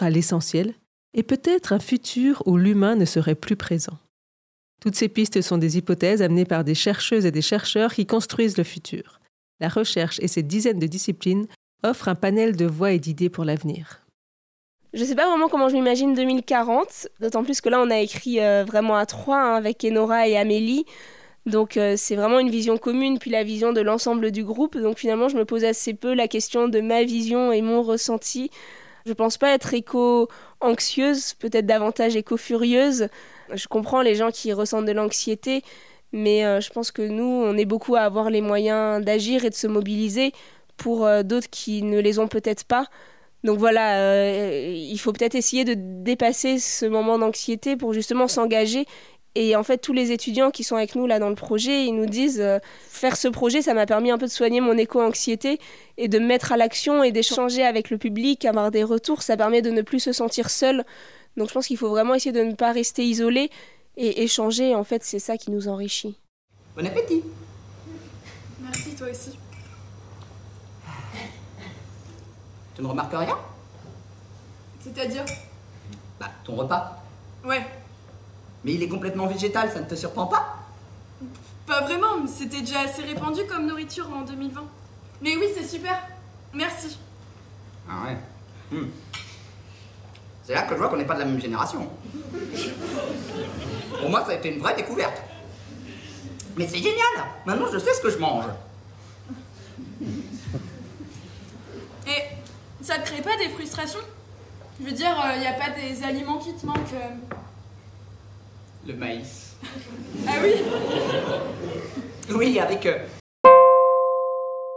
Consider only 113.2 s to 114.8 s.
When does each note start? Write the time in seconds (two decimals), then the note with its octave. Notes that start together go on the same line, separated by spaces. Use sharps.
113.44 C5 F5 C6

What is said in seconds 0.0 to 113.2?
à l'essentiel, et peut-être un futur où l'humain ne serait plus présent. Toutes ces pistes sont des hypothèses amenées par des chercheuses et des chercheurs qui construisent le futur. La recherche et ses dizaines de disciplines offre un panel de voix et d'idées pour l'avenir. Je ne sais pas vraiment comment je m'imagine 2040, d'autant plus que là on a écrit euh, vraiment à trois hein, avec Enora et Amélie. Donc euh, c'est vraiment une vision commune, puis la vision de l'ensemble du groupe. Donc finalement je me pose assez peu la question de ma vision et mon ressenti. Je pense pas être éco-anxieuse, peut-être davantage éco-furieuse. Je comprends les gens qui ressentent de l'anxiété, mais euh, je pense que nous, on est beaucoup à avoir les moyens d'agir et de se mobiliser pour euh, d'autres qui ne les ont peut-être pas. Donc voilà, euh, il faut peut-être essayer de dépasser ce moment d'anxiété pour justement s'engager. Et en fait, tous les étudiants qui sont avec nous là dans le projet, ils nous disent euh, faire ce projet, ça m'a permis un peu de soigner mon éco-anxiété et de me mettre à l'action et d'échanger avec le public, avoir des retours. Ça permet de ne plus se sentir seul. Donc je pense qu'il faut vraiment essayer de ne pas rester isolé et échanger. En fait, c'est ça qui nous enrichit. Bon appétit. Merci toi aussi. Tu ne remarques rien? C'est-à-dire? Bah, ton repas? Ouais. Mais il est complètement végétal, ça ne te surprend pas? Pas vraiment, c'était déjà assez répandu comme nourriture en 2020. Mais oui, c'est super. Merci. Ah ouais. Hmm. C'est là que je vois qu'on n'est pas de la même génération. Pour moi, ça a été une vraie découverte. Mais c'est génial Maintenant, je sais ce que je mange. Et ça te crée pas des frustrations? Je veux dire, il n'y a pas des aliments qui te manquent euh Le maïs. Ah oui Oui, avec euh,